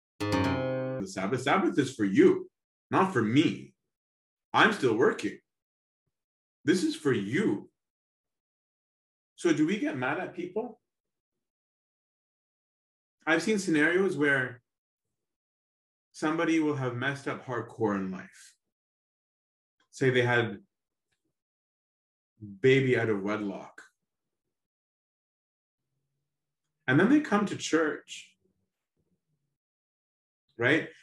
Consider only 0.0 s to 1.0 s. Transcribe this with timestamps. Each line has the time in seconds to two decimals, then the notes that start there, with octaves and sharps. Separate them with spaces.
0.20 G#2
0.32 F#2
0.44 C3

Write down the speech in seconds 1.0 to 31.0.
the Sabbath. Sabbath is for you, not for me. I'm still working. This is for you. So, do we get mad at people? I've seen scenarios where somebody will have messed up hardcore in life. Say they had baby out of wedlock. And then they come to church, right?